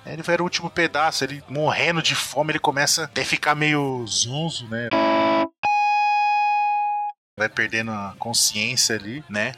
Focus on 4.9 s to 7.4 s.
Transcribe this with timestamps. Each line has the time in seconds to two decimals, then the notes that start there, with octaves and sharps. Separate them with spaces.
4.93 C#4 E4
5.65 G#5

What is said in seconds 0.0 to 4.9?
Aí ele vai o último pedaço, ele morrendo de fome, ele começa até ficar meio zonzo, né?